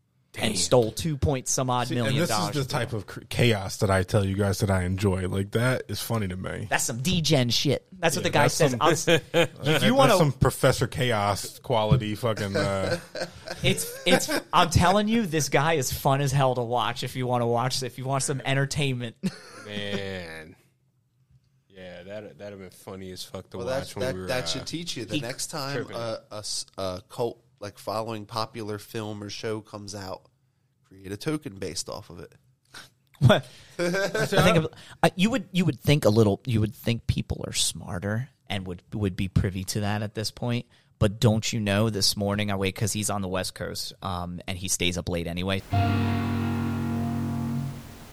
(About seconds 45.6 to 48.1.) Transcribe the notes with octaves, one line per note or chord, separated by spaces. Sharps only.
G2 C#3 A#3 F5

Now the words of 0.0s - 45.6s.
and stole two point some odd See, million and this dollars. is the type of chaos that I tell you guys that I enjoy. Like that is funny to me. That's some degen shit. That's what the guy says. some- if you want some Professor Chaos quality fucking. Uh, it's it's. I'm telling you, this guy is fun as hell to watch. If you want to watch, if you want some entertainment, man, yeah, that that'd have been funny as fuck to Well, watch when that we were. that uh, should teach you the next time a a, a s- a cult like following popular film or show comes out, create a token based off of it. What? I think of- uh, you would you would think a little. You would think people are smarter and would would be privy to that at this point. But don't you know? This morning I wake because he's on the West Coast, um, and he stays up late anyway.